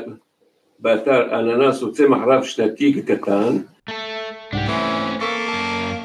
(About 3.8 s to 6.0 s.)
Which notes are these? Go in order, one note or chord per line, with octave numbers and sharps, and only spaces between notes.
A3 A4
C2 G#2 D4 G4 F#5
E3 A3 C4 C#4
A#3 A4 C#6 B6
F#2 A5